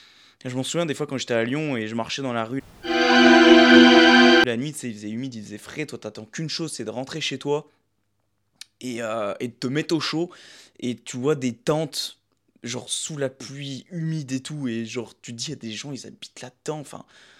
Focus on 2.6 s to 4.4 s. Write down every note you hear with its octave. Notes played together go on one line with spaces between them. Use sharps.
B3 E4 F4 G5 F#6 G6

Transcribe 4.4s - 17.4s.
la nuit, il faisait humide, il faisait frais, toi t'attends qu'une chose, c'est de rentrer chez toi et, euh, te mettre au chaud. Et tu vois des tentes genre sous la pluie, humide et tout. Et genre tu dis a des gens ils habitent là-dedans, enfin